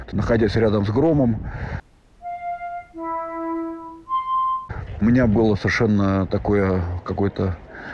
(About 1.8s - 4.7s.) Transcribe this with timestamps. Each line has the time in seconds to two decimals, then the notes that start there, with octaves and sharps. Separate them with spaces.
2.23 F5
2.94 E4
4.10 C6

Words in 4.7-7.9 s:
у меня было совершенно такое какое-то